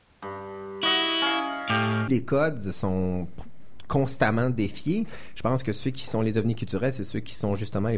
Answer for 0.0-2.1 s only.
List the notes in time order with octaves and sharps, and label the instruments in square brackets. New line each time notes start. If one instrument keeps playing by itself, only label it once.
[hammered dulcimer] G2
[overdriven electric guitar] E4 [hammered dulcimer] F#4 D#5 F#5
[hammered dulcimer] C#4 F5
[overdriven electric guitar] A2 [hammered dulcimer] G4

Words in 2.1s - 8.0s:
les codes sont constamment défiés. Je pense que ceux qui sont les ovnis culturels, c'est ceux qui sont justement les